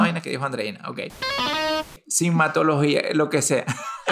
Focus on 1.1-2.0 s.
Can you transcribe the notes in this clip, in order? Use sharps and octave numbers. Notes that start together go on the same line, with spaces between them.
C5
C#5
B3
D4
D#4